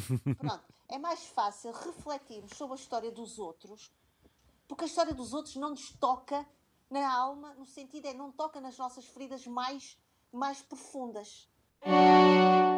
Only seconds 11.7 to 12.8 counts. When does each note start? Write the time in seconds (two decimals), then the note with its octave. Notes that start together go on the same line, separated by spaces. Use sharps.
11.87 F#3 D4 F#4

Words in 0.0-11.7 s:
Pronto, é mais fácil refletirmos sobre a história dos outros, porque a história dos outros não nos toca na alma, no sentido é não toca nas nossas feridas mais, mais profundas.